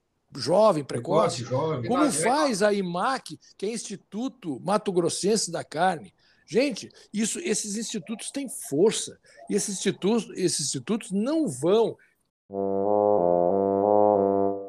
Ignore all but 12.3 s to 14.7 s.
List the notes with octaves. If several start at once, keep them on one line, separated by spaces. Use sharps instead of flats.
G2
G#2
F2
G2
G#2
G2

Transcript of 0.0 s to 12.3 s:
jovem, precoce, jovem, como é faz a IMAC, que é Instituto Mato Grossense da Carne. Gente, isso, esses institutos têm força. E esses institutos, esses institutos não vão